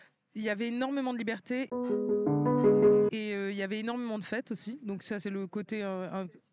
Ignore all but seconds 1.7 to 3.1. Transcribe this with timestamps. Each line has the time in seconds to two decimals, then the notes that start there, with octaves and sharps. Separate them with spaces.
1.72 B3
1.89 G#3
2.09 G#3
2.26 D3
2.46 B3
2.64 G#3
2.82 G#3